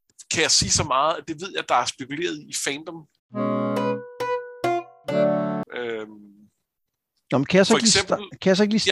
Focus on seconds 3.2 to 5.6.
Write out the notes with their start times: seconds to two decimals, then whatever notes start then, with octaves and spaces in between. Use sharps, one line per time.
3.33 B2 G#3 C#4
3.76 B4
4.20 B4
4.64 F4
5.08 D3 F#3 A3 D4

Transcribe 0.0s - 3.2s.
kan jeg sige så meget, at det ved jeg, der er spekuleret i fandom.